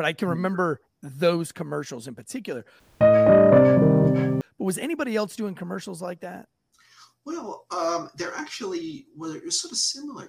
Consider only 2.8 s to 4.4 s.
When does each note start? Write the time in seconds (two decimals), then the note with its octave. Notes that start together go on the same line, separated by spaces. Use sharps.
3.00 A2 D#5
3.26 G3 D4 D#5
3.52 C3 D5
3.77 D#3 G3
4.02 C3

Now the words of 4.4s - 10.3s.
But was anybody else doing commercials like that? Well, um, there actually were sort of similar